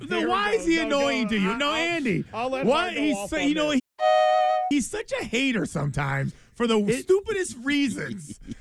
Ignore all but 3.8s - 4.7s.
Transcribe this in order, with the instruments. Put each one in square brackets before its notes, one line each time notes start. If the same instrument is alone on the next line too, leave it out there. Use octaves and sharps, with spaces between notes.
[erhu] D#5 [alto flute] F#5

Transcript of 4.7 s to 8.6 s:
he's such a hater sometimes for the stupidest reasons.